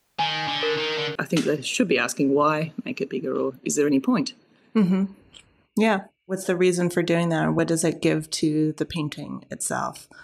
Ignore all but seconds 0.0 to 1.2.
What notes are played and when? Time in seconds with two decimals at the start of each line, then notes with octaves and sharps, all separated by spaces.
0.19 D#3 G#5
0.48 D3
0.63 A#4
0.77 D#3
0.98 D3